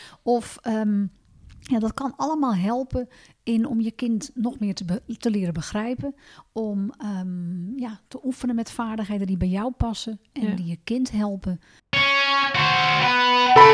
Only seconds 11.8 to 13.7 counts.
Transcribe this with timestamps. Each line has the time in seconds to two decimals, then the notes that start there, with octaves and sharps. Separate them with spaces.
11.94 C#4
12.55 F#4 C5
13.02 B3 B4
13.56 C#3 A4 B5